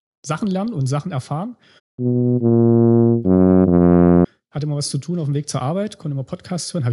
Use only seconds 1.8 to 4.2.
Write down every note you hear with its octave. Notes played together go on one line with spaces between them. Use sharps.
B2
A#2
F#2
F2